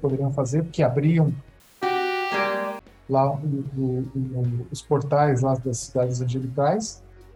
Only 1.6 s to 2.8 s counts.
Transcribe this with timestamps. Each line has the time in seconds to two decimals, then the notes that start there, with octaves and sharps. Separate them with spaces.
1.83 F#4 G4
2.32 G3 G#3 A#3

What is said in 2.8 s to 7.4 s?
lá o, o, o, os portais lá das cidades angelicais